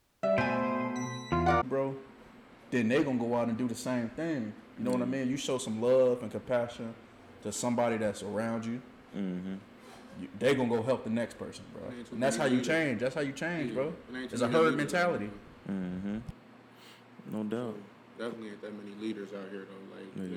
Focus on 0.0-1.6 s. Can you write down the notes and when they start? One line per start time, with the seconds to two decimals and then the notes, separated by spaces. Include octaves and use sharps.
0.23 G3 E5
0.38 B2 A3 C5 G#5
0.96 B6
1.32 E2 F4
1.46 A#4 D5 F#5